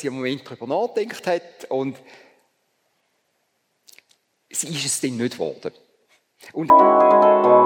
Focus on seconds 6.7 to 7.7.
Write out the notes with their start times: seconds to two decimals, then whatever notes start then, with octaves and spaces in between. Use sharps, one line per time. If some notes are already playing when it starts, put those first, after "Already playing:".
Already playing: D#3 C#4 E4
6.79 G#3 F#4
7.00 G#4
7.11 G#3
7.22 A4
7.44 B2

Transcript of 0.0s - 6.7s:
sie im Moment darüber nachgedacht hat und sie ist es dann nicht geworden. Und